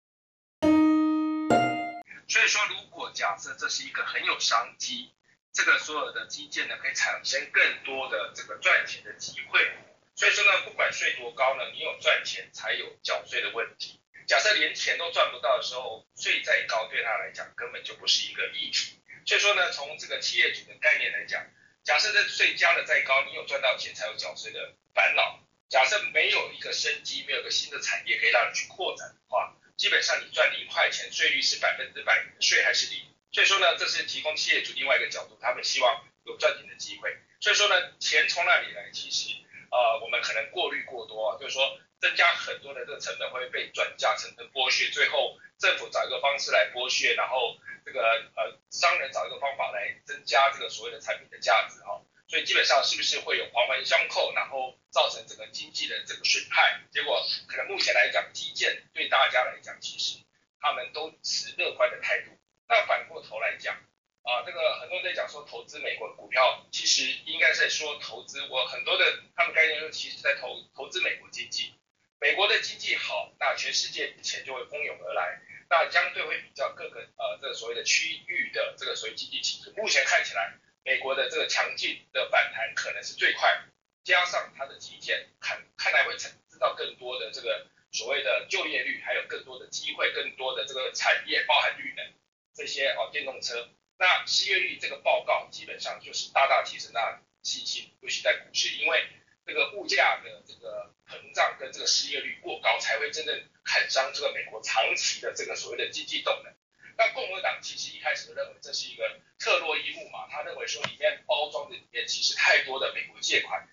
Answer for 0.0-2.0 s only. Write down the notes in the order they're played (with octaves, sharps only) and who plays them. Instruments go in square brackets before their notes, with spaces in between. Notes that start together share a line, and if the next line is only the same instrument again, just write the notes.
[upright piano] D#4
[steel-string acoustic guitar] F5